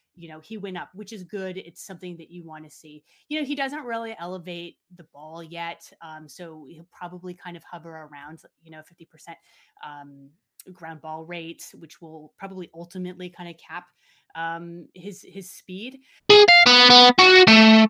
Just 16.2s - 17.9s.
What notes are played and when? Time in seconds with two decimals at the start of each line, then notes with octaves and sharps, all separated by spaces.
16.30 G#4
16.48 F5
16.66 B3
16.90 B3
17.19 F#4
17.48 A3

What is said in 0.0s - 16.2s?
you know, he went up, which is good. It's something that you want to see. You know, he doesn't really elevate the ball yet, um, so he'll probably kind of hover around, you know, 50 percent. Um, ground ball rate, which will probably ultimately kind of cap um, his his speed.